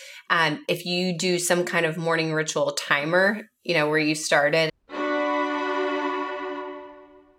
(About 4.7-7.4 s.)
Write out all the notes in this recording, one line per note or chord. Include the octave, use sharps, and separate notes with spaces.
D4 F#4 B5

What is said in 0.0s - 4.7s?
um, if you do some kind of morning ritual timer, you know, where you started